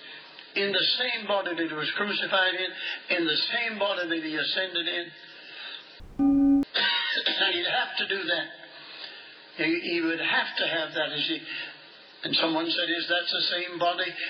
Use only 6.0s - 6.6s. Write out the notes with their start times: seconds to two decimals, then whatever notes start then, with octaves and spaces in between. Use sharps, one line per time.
6.19 C#4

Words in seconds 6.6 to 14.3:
he'd have to do that. He, he would have to have that as he. And someone said, Is that the same body?